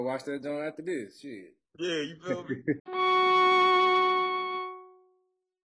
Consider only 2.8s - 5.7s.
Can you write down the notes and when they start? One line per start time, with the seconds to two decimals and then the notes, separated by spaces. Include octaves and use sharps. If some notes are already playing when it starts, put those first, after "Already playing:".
2.91 F#4 C#6